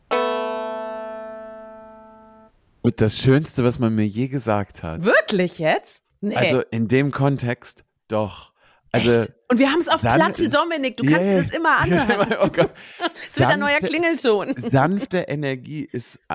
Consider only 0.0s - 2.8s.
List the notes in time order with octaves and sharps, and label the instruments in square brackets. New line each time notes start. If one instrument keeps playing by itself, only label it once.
[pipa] A3 B3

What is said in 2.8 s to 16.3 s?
mit das Schönste, was man mir je gesagt hat. Wirklich jetzt? Nee. Also in dem Kontext doch. Also Echt? Und wir haben es auf Platte, Dominik. Du kannst yeah. das immer anhören. oh das wird ein neuer Klingelton. sanfte Energie ist